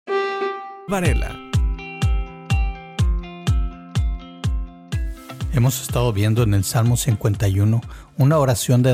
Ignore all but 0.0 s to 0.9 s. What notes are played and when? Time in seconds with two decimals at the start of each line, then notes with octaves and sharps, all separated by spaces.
0.09 G4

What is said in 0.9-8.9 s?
Varela. Hemos estado viendo en el Salmo 51 una oración de